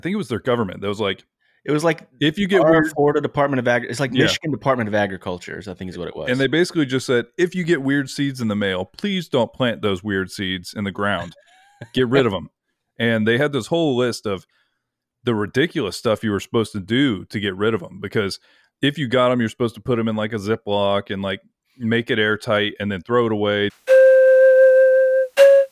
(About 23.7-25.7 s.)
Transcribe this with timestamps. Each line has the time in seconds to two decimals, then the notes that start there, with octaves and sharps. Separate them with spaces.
23.88 C5
25.38 C#5